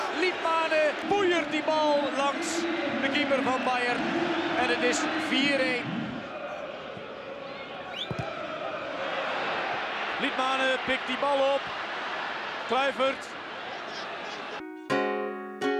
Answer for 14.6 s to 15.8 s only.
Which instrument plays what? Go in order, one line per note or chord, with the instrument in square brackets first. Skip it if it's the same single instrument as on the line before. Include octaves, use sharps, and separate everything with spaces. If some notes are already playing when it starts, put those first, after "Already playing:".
Already playing: [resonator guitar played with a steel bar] D#4 F#4
[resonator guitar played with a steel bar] G#3 C#4 F#4 [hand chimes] G#4 C5
[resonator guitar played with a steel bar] C#4 F#4 [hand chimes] G#4